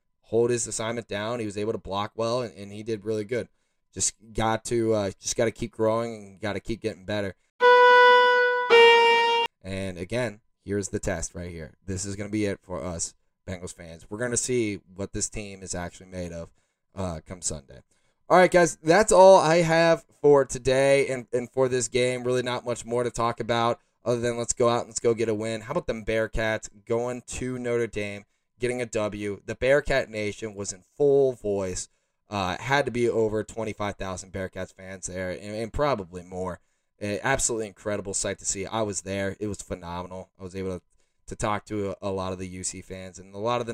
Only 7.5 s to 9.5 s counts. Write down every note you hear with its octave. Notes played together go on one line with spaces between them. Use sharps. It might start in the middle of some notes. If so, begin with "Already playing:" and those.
B4
A#4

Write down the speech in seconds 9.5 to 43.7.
And again, here's the test right here. This is going to be it for us Bengals fans. We're going to see what this team is actually made of uh, come Sunday. All right, guys, that's all I have for today and, and for this game. Really, not much more to talk about other than let's go out and let's go get a win. How about them Bearcats going to Notre Dame, getting a W? The Bearcat Nation was in full voice. Uh, had to be over 25,000 Bearcats fans there and, and probably more. absolutely incredible sight to see. I was there. It was phenomenal. I was able to to talk to a, a, lot of the UC fans and a lot of the